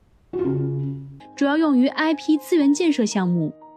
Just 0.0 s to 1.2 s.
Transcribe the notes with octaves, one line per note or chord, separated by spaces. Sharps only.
F#4
F4
C#3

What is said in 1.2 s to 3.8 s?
主要用于 IP 资源建设项目。